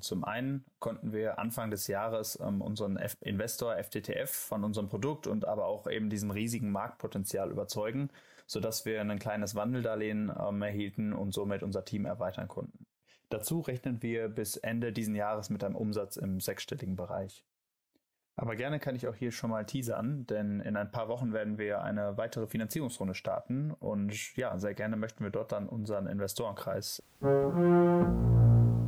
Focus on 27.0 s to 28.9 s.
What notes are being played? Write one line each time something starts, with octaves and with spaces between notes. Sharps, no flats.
C#3
F3
A#1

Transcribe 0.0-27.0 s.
Zum einen konnten wir Anfang des Jahres ähm, unseren F Investor FTTF von unserem Produkt und aber auch eben diesem riesigen Marktpotenzial überzeugen, sodass wir ein kleines Wandeldarlehen ähm, erhielten und somit unser Team erweitern konnten. Dazu rechnen wir bis Ende diesen Jahres mit einem Umsatz im sechsstelligen Bereich. Aber gerne kann ich auch hier schon mal teasern, denn in ein paar Wochen werden wir eine weitere Finanzierungsrunde starten und ja, sehr gerne möchten wir dort dann unseren Investorenkreis